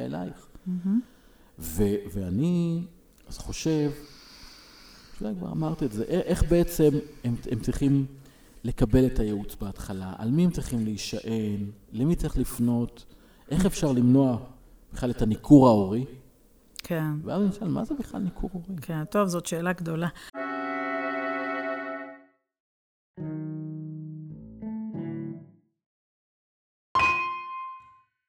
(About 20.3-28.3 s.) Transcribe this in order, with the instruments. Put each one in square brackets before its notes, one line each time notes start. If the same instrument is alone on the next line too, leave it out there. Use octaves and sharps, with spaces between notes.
[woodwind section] C3 C#4 F#4 E5
[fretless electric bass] D#3 F#3
A1
A3
A2 D3 E3 F#3
[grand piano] C6 D#7